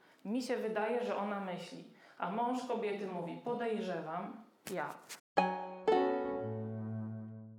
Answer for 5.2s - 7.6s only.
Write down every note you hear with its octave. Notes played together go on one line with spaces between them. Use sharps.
F#3 G#5
B3 C#4 F#4 A4
A2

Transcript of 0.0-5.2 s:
mi się wydaje, że ona myśli. A mąż kobiety mówi: Podejrzewam, ja,